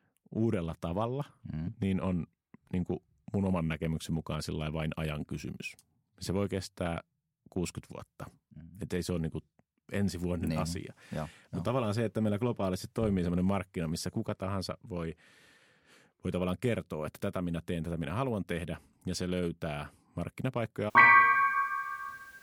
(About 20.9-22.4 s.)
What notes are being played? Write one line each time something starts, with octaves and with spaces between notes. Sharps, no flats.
C#6 D6 G6 B6 C#7 D7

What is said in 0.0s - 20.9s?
uudella tavalla, mm. niin on niin kuin mun oman näkemyksen mukaan sillä vain ajan kysymys. Se voi kestää 60 vuotta. Mm. Että ei se ole niin kuin ensi vuoden niin. asia. Mutta tavallaan se, että meillä globaalisti toimii sellainen markkina, missä kuka tahansa voi, voi tavallaan kertoa, että tätä minä teen, tätä minä haluan tehdä, ja se löytää markkinapaikkoja